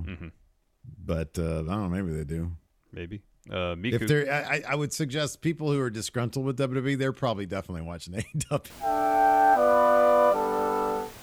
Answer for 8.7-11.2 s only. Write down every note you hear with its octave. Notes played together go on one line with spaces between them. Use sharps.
D4 A4 E5 G5
B3 F4 B4 D5
G3 B3 D4 A4